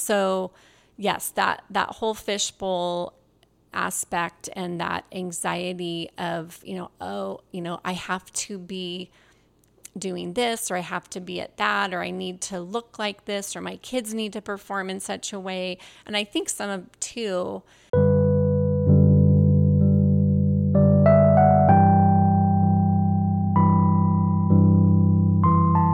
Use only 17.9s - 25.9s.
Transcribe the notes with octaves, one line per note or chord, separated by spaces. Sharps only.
F#2 D3 G3 B4
F#2 D3 G3
F#2 D3 G3
F#2 D3 G3 D5
E5
F#5
G2 E3 G3 G5
G2 E3 G3
G2 E3 G3 B5
G2 E3 G3
F#2 E3 G3 C6
A5